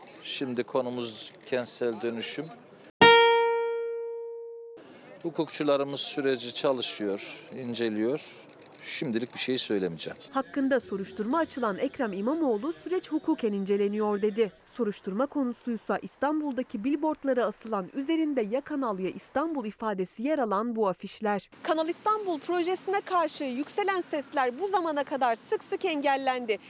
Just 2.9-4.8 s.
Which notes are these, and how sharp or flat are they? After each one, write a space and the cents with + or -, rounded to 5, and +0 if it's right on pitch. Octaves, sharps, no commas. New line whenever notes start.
A#4 -5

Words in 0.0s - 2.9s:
Şimdi konumuz kentsel dönüşüm.